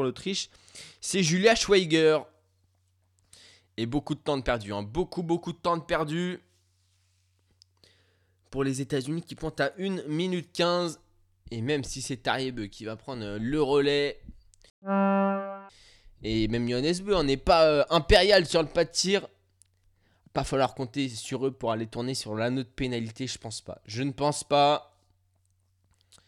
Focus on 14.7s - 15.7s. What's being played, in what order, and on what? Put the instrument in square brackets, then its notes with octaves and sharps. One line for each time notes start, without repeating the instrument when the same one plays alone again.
[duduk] G3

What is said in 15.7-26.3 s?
Et même Johannes on n'est pas euh, impérial sur le pas de tir. Pas falloir compter sur eux pour aller tourner sur l'anneau de pénalité, je pense pas. Je ne pense pas.